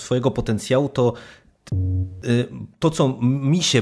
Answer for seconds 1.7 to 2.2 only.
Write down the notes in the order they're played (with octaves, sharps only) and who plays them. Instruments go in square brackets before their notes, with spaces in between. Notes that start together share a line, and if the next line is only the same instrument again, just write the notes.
[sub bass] F#2